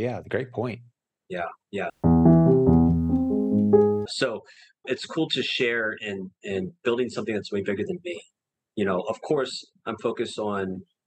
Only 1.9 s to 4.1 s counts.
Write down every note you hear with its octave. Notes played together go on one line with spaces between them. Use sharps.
E2
E3
C3
E2
E2
C4
G#3
G#2
G#4